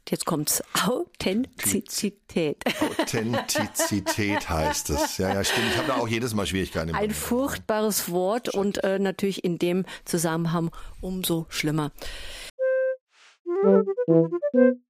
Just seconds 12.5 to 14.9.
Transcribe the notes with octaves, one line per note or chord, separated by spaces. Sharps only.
C5
F4
G4
G3 A4
B4
A4
G4
B4
E3 F4
E4
F4
D5
B3 C5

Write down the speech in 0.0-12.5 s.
Jetzt kommt's. Authentizität. Authentizität heißt es. Ja, ja, stimmt. Ich habe da auch jedes Mal Schwierigkeiten. im Ein furchtbares Wort und äh, natürlich in dem Zusammenhang umso schlimmer.